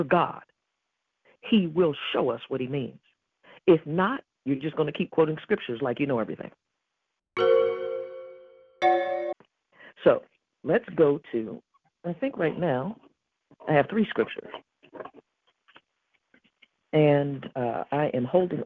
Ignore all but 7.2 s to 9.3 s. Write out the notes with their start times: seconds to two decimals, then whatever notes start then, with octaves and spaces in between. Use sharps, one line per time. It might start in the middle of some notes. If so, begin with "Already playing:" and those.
7.37 F#4 A#4 C5
8.82 F4 C#5 D5 F#5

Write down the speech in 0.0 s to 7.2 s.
God, He will show us what He means. If not, you're just going to keep quoting scriptures like you know everything.